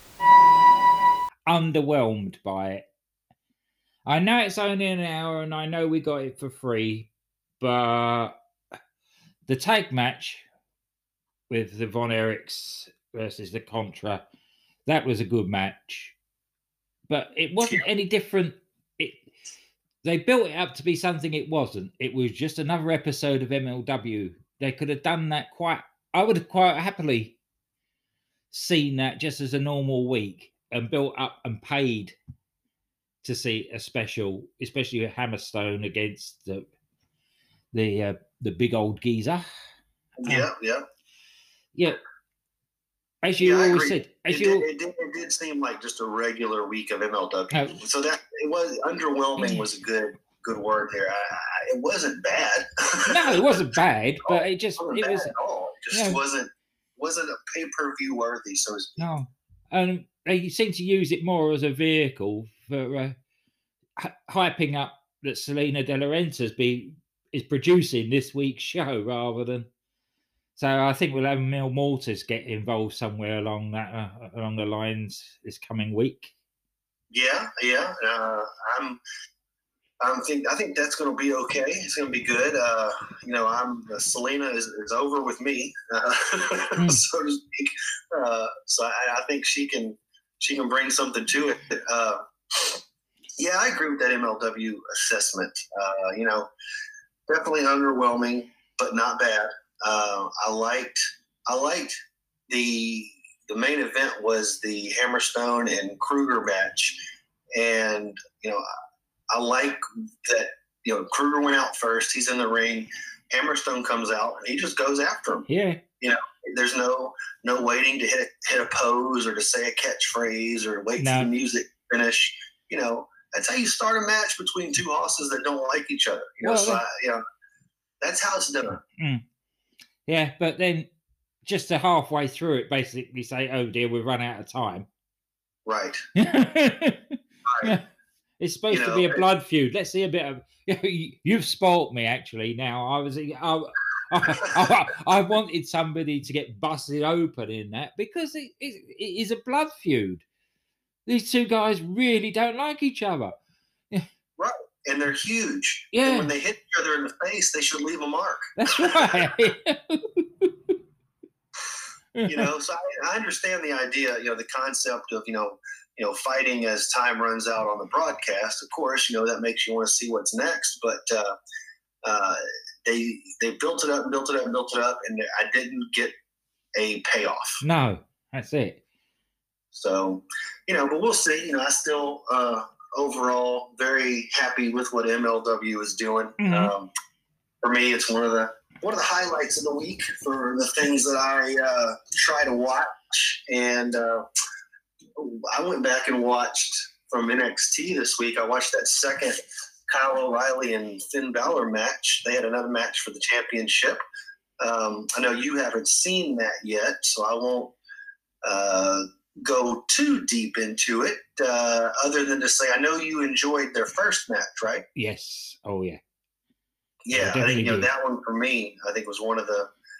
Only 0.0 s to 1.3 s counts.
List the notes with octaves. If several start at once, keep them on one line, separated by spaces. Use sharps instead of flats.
B5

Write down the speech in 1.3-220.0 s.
underwhelmed by it. I know it's only an hour and I know we got it for free, but the tag match with the Von Erichs versus the Contra, that was a good match. But it wasn't any different. It they built it up to be something it wasn't. It was just another episode of MLW. They could have done that quite. I would have quite happily seen that just as a normal week and built up and paid to see a special, especially a Hammerstone against the the uh, the big old geezer. Yeah, um, yeah. Yeah, as you Yeah, always said, as It you did, it, did, it did seem like just a regular week of MLW. Oh. Uh, so that it was underwhelming was a good good word there. I, I, it wasn't bad. no, it wasn't bad, but it just It wasn't it was at all. It just yeah. wasn't wasn't a pay per view worthy. So to speak. No, and they seem to use it more as a vehicle for uh, hy- hyping up that Salina de la Renta be is producing this week's show rather than. So I think we'll have Mil Muertes get involved somewhere along that uh, along the lines this coming week. Yeah, yeah. Uh, I'm. I'm think I think that's going to be okay. It's going to be good. Uh, you know, I'm uh, Salina is, is over with me, uh, so to speak. Uh, so I, I think she can she can bring something to it. Yeah, I agree with that MLW assessment. Uh, you know, definitely underwhelming. but not bad. Uh, I liked I liked the the main event was the Hammerstone and Kruger match, and you know I like that you know Kruger went out first. He's in the ring. Hammerstone comes out and he just goes after him. Yeah. You know, there's no no waiting to hit hit a pose or to say a catchphrase or wait No. for the music finish. You know that's how you start a match between two horses that don't like each other. You know, Well, so I, you know that's how it's done. Hmm. Yeah. But then just to halfway through it, basically say, oh dear, we've run out of time. Right. Yeah. It's supposed You to be a blood feud. Let's see a bit of. You've spoilt me, actually. Now I was, I, I, I wanted somebody to get busted open in that because it, it, it is a blood feud. These two guys really don't like each other. Right. And they're huge. Yeah. And when they hit each other in the face, they should leave a mark. That's right. you know so I, I understand the idea you know the concept of you know you know fighting as time runs out on the broadcast of course you know that makes you want to see what's next but uh, uh, they they built it up and built it up and built it up and i didn't get a payoff no, that's it. So you know but we'll see you know i still uh, overall very happy with what mlw is doing Mhm. um, for me it's one of the one of the highlights of the week for the things that I uh, try to watch. And uh, I went back and watched from NXT this week. I watched that second Kyle O'Reilly and Finn Balor match. They had another match for the championship. Um, I know you haven't seen that yet, so I won't uh, go too deep into it. Uh, other than to say, I know you enjoyed their first match, right? Yes. Oh yeah. Yeah, I definitely think you know do. that one for me. I think was one of the